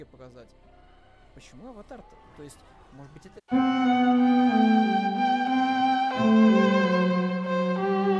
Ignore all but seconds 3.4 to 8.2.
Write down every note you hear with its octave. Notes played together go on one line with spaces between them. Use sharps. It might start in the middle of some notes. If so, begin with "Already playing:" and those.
C4 F#5
B3
G5
A3
G3
B3 G5
C4 G5
A3 C5
G3
F#3
F#3
C5
G3 G4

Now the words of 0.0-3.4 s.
показать? Почему Аватар-то? То есть, может быть, это